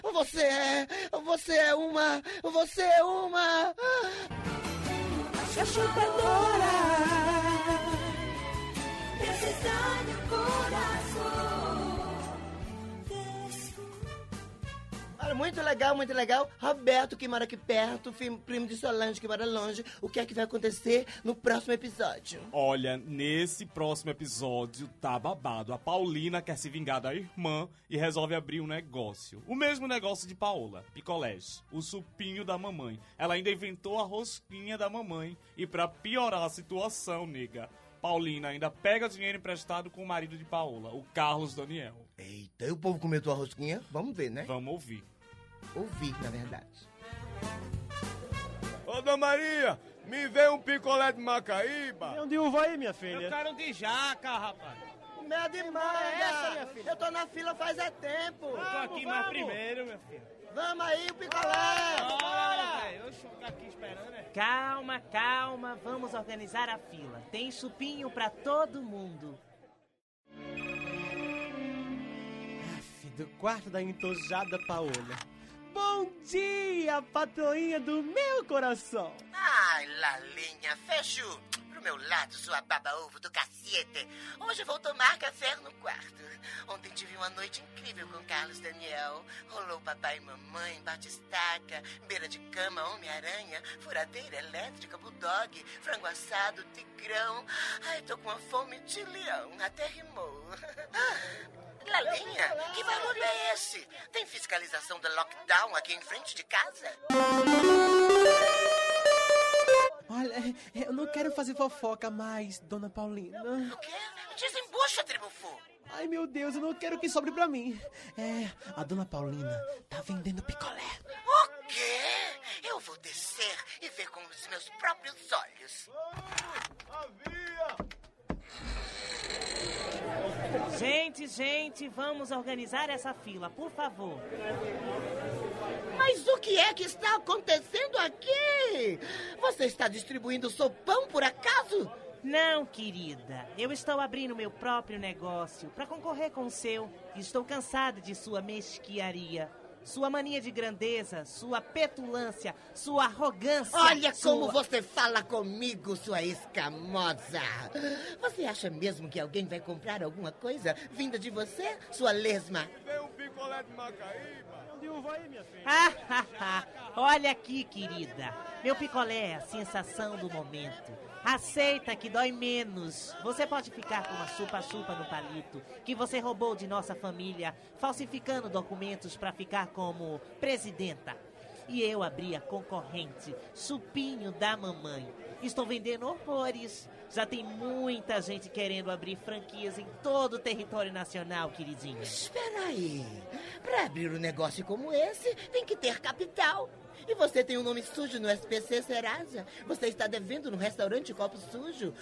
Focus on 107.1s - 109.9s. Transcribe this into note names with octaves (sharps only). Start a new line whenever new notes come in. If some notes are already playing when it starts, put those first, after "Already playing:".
Already playing: C4
D4
F#4
G4
D5
D#5
D5
C5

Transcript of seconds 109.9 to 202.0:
Olha, eu não quero fazer fofoca mais, dona Paulina. O quê? Desembucha, Tribufu. Ai, meu Deus, eu não quero que sobre pra mim. É, a dona Paulina tá vendendo picolé. O quê? Eu vou descer e ver com os meus próprios olhos. Gente, gente, vamos organizar essa fila, por favor. Mas o que é que está acontecendo aqui? Você está distribuindo sopão por acaso? Não, querida. Eu estou abrindo meu próprio negócio para concorrer com o seu. Estou cansada de sua mesquiaria. Sua mania de grandeza, sua petulância, sua arrogância. Olha sua... como você fala comigo, sua escamosa. Você acha mesmo que alguém vai comprar alguma coisa vinda de você, sua lesma? Tem um picolé de Macaíba. Ah, ah, ah. Olha aqui, querida. Meu picolé é a sensação do momento. Aceita que dói menos. Você pode ficar com uma chupa-chupa no palito que você roubou de nossa família, falsificando documentos para ficar como presidenta. E eu abri a concorrente, Chupinho da Mamãe. Estou vendendo horrores. Já tem muita gente querendo abrir franquias em todo o território nacional, queridinha. Espera aí. Para abrir um negócio como esse, tem que ter capital. E você tem um nome sujo no SPC Serasa. Você está devendo no restaurante Copo Sujo.